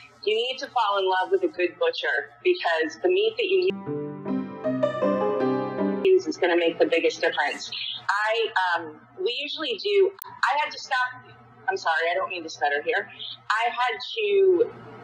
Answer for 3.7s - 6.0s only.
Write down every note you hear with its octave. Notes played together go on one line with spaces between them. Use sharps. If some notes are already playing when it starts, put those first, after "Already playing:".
Already playing: G3
D3
G3 C4
C3 D#5
D5
G3 D4 C5
G#4
C3 G4
G3 D4